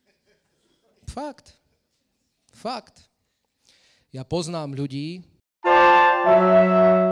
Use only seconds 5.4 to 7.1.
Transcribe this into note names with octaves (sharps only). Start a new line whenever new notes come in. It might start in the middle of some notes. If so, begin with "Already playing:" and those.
F4 C5 D5 G5 A5
F#3 E5